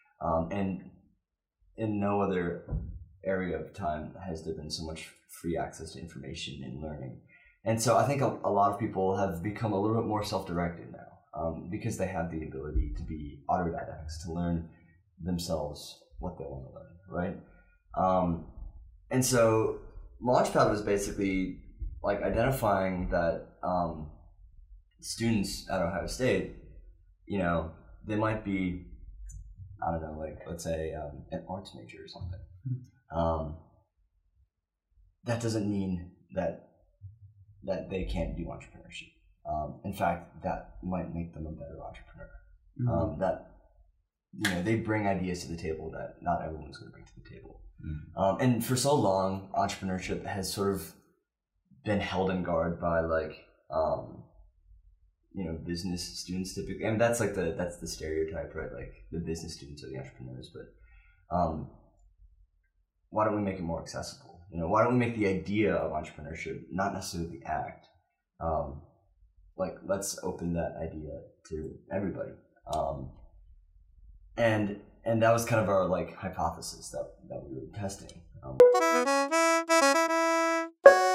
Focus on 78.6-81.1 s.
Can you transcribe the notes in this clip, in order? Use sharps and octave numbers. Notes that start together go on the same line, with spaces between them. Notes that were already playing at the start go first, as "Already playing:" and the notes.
Already playing: B4
F#4
E4
B3
C#4
E4
E4
C#4
E4
E4
F#4 C#5